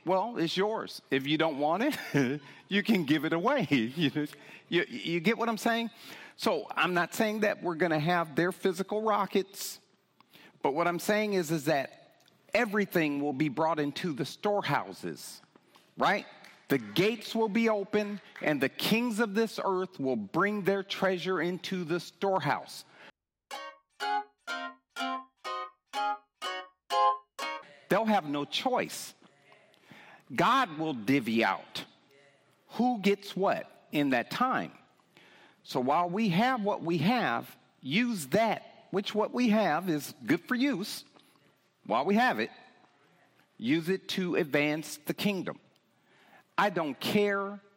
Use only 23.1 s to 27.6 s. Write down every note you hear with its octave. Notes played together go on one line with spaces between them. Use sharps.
D#4 G#4 C#5
C#4 G#4 D#5 F#5
C4 D#4 A#4 F5
C4 F4 A#4
D#4 F#4 C5 D#5
C#4 G#4 C5 D#5
D#4 F#4 C#5
F4 G#4 C5
D#4 A#4 C#5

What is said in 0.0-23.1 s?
Well, it's yours. If you don't want it, you can give it away. you, you, you get what I'm saying? So I'm not saying that we're going to have their physical rockets but what I'm saying is, is that everything will be brought into the storehouses, right? The gates will be open, and the kings of this earth will bring their treasure into the storehouse.